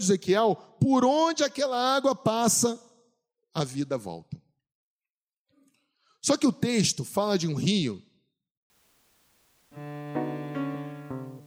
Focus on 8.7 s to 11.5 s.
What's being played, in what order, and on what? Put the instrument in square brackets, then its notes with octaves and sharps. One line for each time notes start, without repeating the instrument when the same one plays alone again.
[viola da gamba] D3
[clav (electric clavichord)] B3 D#4 F#4
[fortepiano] C#4
[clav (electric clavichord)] C3